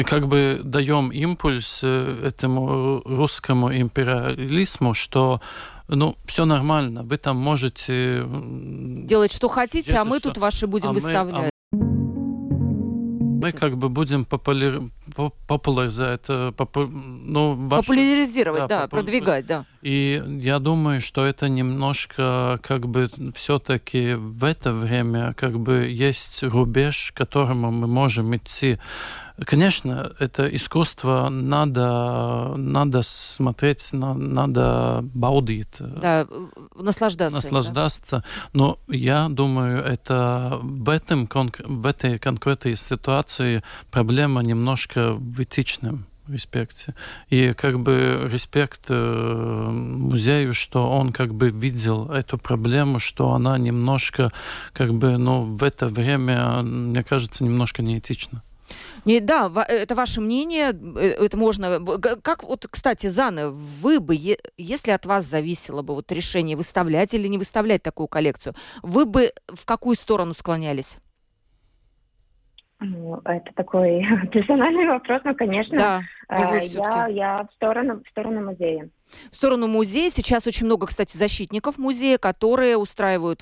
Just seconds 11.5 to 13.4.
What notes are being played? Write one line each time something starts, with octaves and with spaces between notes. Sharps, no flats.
G#3
F#2 C#3 A#3
C#4
F#2 C#3 C#4
A#3
G#3
A#3
C#3 A#3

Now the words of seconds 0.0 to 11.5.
как бы даем импульс э, этому русскому империализму, что ну, все нормально, вы там можете... Делать, что хотите, а мы что... тут ваши будем а выставлять. Мы, а